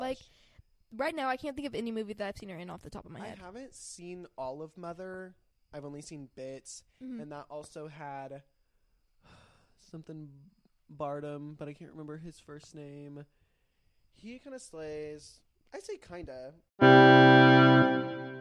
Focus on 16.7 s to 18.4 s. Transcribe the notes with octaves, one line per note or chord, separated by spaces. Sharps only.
C3 G3 C4 E4